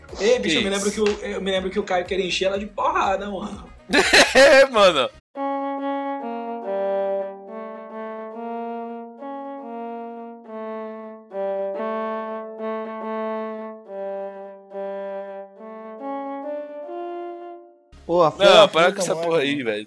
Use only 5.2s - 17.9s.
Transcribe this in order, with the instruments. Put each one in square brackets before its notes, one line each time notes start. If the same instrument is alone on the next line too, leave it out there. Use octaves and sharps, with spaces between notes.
[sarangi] C#4
C#4
A#3
G3
A3
A3
A#3
C#4
A#3
A3
G3
A3
A3
A3
G3
G3
A3
C#4
D4
F4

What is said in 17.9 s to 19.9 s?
Porra, Não, para com essa mano. porra aí, velho.